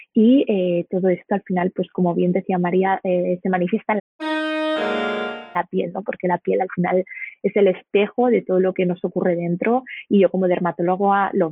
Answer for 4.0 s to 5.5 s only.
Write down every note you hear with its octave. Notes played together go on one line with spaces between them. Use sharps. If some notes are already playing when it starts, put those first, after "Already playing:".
D#4
A#2 D3 F#3 G#3 A#3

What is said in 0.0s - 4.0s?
y eh, todo esto al final, pues como bien decía María, eh, se manifiesta en